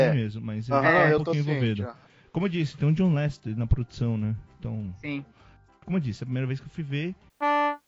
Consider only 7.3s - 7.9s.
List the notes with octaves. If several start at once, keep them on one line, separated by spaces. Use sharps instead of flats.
D4